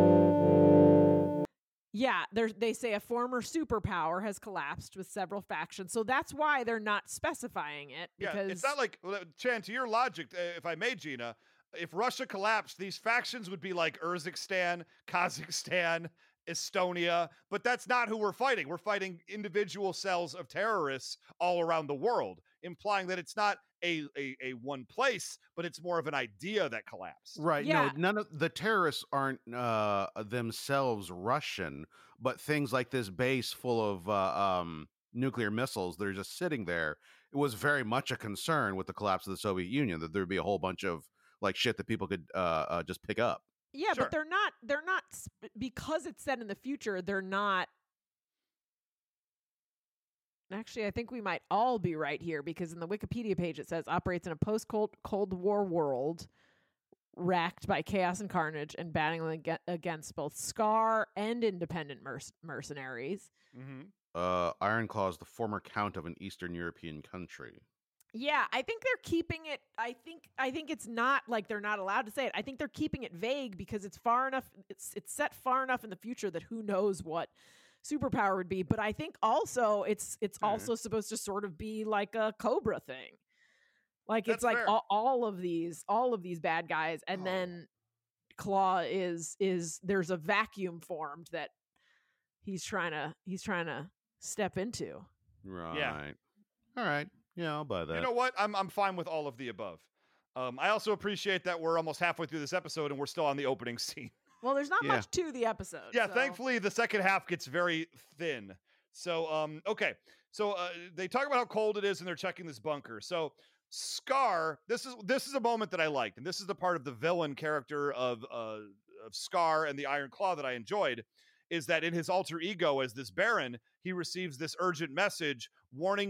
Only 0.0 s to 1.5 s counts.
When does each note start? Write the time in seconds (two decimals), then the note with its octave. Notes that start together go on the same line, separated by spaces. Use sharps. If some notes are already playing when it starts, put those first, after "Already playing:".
Already playing: G2 F3 D4
0.34 G2 D3 F3
1.28 D3 F3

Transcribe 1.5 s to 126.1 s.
yeah there's they say a former superpower has collapsed with several factions so that's why they're not specifying it Yeah, because it's not like Chan. To your logic, uh, if I may, Gina, if Russia collapsed, these factions would be like Urzikstan, Kazakhstan, Estonia. But that's not who we're fighting. We're fighting individual cells of terrorists all around the world, implying that it's not a a, a one place, but it's more of an idea that collapsed. Right. Yeah. No, none of the terrorists aren't uh themselves Russian, but things like this base full of uh, um nuclear missiles that are just sitting there. It was very much a concern with the collapse of the Soviet Union that there'd be a whole bunch of like shit that people could uh, uh just pick up. Yeah Sure. but they're not they're not because it's set in the future they're not Actually, I think we might all be right here because in the Wikipedia page it says operates in a post Cold Cold War world racked by chaos and carnage and battling ag- against both Scar and independent merc- mercenaries. hmm Uh Iron Claw is the former count of an Eastern European country. Yeah, I think they're keeping it. I think I think it's not like they're not allowed to say it. I think they're keeping it vague because it's far enough. It's it's set far enough in the future that who knows what superpower would be. But I think also it's it's Mhm. also supposed to sort of be like a Cobra thing. Like it's like all, all of these all of these bad guys, and Oh. then Claw is is there's a vacuum formed that he's trying to he's trying to step into. Right. All right. Yeah, I'll buy that. You know what? I'm I'm fine with all of the above. Um, I also appreciate that we're almost halfway through this episode and we're still on the opening scene. Well, there's not Yeah. much to the episode. yeah, so- thankfully the second half gets very thin. So um okay. So uh, they talk about how cold it is and they're checking this bunker. So Scar, this is this is a moment that I liked and this is the part of the villain character of uh of Scar and the Iron Claw that I enjoyed is that in his alter ego as this Baron, he receives this urgent message warning